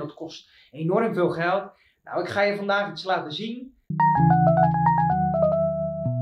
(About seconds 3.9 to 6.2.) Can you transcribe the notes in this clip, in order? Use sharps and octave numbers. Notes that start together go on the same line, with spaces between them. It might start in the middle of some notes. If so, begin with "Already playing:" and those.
Already playing: D#3 F#3
A#5
D#2 C#3 E3 G#5
F#5
E5
F#5
G#5
G#5
A#5
G#5
E2 D#3 F#3 F#5
E5
D#5
E5
B2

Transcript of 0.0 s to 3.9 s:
dat kost enorm veel geld. Nou, ik ga je vandaag iets laten zien.